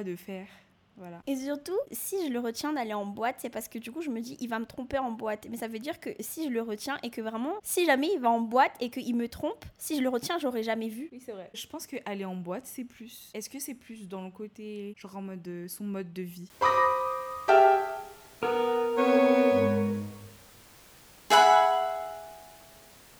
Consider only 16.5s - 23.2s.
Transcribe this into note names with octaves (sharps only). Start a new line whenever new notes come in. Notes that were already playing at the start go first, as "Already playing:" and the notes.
C5 B5 D6 D#6 A#6
G4 G#4 E5 G5 A5 F6
B3 A#4
B3 C4 C#5
G#2
G#4 E5 F#5 B5